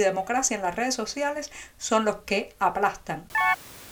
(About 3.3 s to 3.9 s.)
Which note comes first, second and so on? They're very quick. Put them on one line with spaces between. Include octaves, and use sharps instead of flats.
A5 C#6 F#5